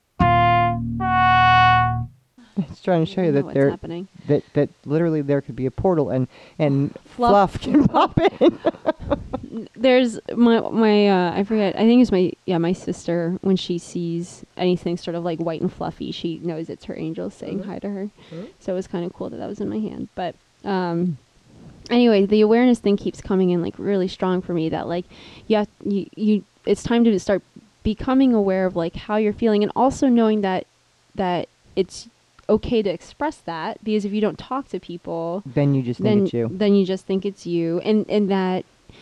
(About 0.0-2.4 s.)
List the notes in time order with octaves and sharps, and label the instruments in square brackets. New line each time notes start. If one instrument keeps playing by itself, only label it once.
[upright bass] D#1 A#2 [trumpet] F4
[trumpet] F#4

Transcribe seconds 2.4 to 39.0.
It's trying to show you that what's there happening. that that literally there could be a portal and and Fluff. fluff, can pop in. There's my my uh, I forget. I think it's my yeah my sister when she sees anything sort of like white and fluffy, she knows it's her angel saying hi to her. So it was kind of cool that that was in my hand. But um, anyway, the awareness thing keeps coming in like really strong for me. That like yeah you you it's time to start becoming aware of like how you're feeling and also knowing that that it's okay to express that because if you don't talk to people then you just then think it's you. then you just think it's you and and that